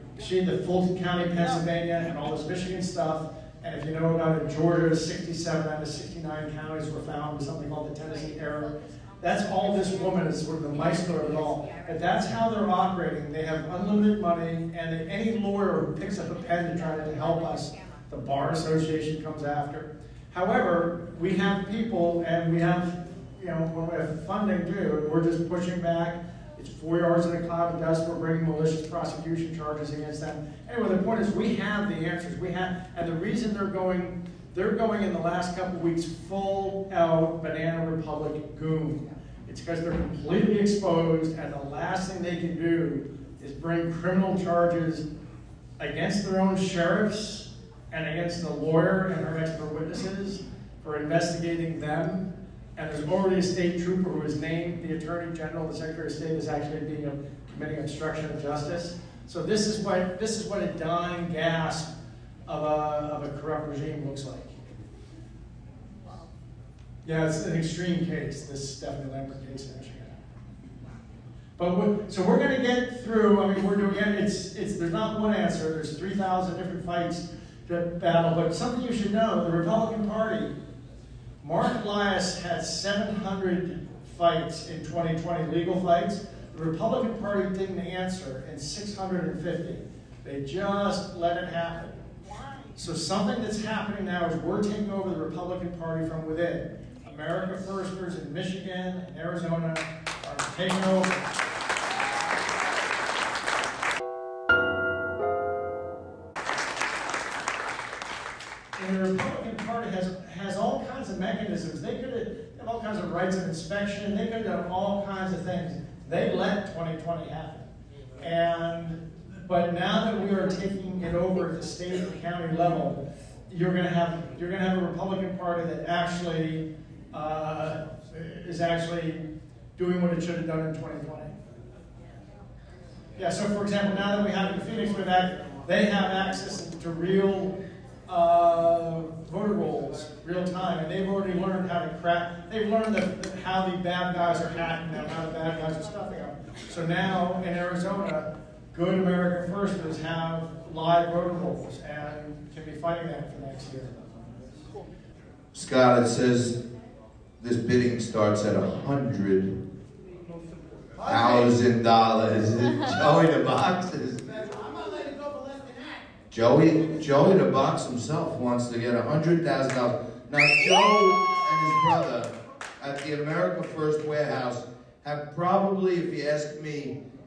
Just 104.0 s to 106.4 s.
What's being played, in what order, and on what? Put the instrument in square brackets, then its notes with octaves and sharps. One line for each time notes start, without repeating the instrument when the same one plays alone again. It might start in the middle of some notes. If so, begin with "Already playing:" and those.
Already playing: [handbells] F#4 B4 E5 G5
[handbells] F#4 B4 E5 [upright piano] F6
[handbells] G#4 C5 F5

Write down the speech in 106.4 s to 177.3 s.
And the Republican Party has, has all kinds of mechanisms. They could have all kinds of rights of inspection. They could have done all kinds of things. They let 2020 happen. And but now that we are taking it over at the state and county level, you're going to have you're going to have a Republican Party that actually uh, is actually doing what it should have done in 2020. Yeah, so for example, now that we have in Phoenix, we've had, they have access to real uh, voter rolls, real time, and they've already learned how to crack, they've learned the, how the bad guys are hacking them, how the bad guys are stuffing them. So now in Arizona, good American Firsters have live voter rolls and can be fighting that for next year. Scott, it says this bidding starts at a hundred thousand dollars. Joey the boxes. Joey, Joey the box himself wants to get a hundred thousand dollars. Now Joe and his brother at the America First warehouse have probably, if you ask me,